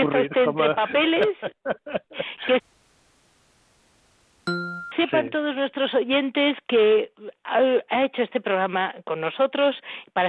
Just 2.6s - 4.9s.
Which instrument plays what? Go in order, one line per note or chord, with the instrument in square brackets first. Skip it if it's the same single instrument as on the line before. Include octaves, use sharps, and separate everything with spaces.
[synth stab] F3 [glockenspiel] F6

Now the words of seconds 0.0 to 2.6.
que está usted entre papeles. Que